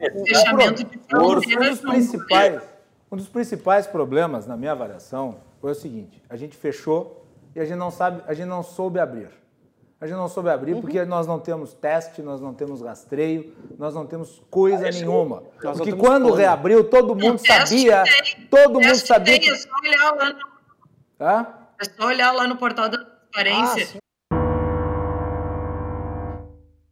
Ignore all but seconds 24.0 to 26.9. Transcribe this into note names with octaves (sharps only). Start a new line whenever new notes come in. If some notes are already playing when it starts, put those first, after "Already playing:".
G1 D#2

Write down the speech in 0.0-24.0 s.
Fechamento de um um dos principais problemas, na minha avaliação, foi o seguinte: a gente fechou e a gente não sabe, a gente não soube abrir. A gente não soube abrir uhum. porque nós não temos teste, nós não temos rastreio, nós não temos coisa nenhuma. Nós porque quando plano. reabriu, todo mundo sabia, todo mundo sabia. Tem, que... É só olhar lá no... É só olhar lá no portal da transparência.